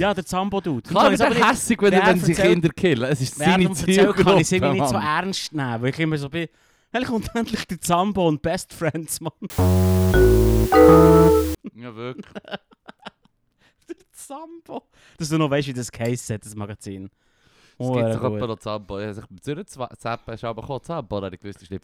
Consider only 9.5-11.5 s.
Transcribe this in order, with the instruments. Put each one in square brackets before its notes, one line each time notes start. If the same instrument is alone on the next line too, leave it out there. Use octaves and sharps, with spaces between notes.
[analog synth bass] F#2
[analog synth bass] A1 [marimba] F#4
[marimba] D#2 D#4 B4 [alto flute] A4
[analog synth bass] E3 [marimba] D#6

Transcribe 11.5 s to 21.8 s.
Ja, wirklich. Der Zambo. Dass du noch weißt, wie das Case hat, das Magazin. Es gibt gut. jemanden, der Zambo... Ich habe sich beim Zurückzappen ist aber gekommen, Zambo, habe ich gewusst, das ist nicht